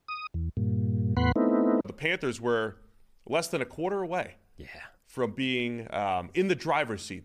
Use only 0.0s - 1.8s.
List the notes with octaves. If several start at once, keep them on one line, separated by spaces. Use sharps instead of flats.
D#6
E2
G2 A#2
E2 A2 B3 F#5 B5 C6
A3 B3 C4 D#4 E4